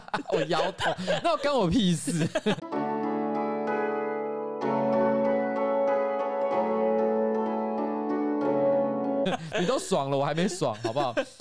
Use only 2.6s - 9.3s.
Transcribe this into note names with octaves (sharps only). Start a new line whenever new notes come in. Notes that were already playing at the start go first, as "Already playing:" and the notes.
E4
D3 A3 D4 F#4
E4 G#4
E4 G#4
G#4 B4
C#3 F#3 A3 F#4 A4
F#4 A4
G#4 B4
A4 C#5
G#4 B4
A4 C#5
C#5
A2 F#3 A3 G#4 B4
F#4 A4
A4
E4 G#4
D4 F#4
D4 F#4
C#3 F#3 A3 C#4
B3
C#4